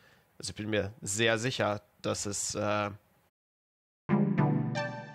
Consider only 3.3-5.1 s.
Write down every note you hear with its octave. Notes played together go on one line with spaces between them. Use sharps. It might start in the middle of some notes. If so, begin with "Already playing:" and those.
D3 F3 G3 G#3
B2 D3 E3 G3 A3 B3
D5 G5 A5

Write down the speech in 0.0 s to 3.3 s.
also ich bin mir sehr sicher, dass es, äh,